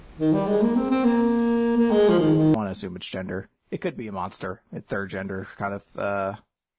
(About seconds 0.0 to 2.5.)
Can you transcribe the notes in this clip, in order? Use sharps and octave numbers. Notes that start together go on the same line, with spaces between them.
D#3
G3
G#3
A#3
C4
C4
A#3
A#3
G#3
F3
D#3
D#3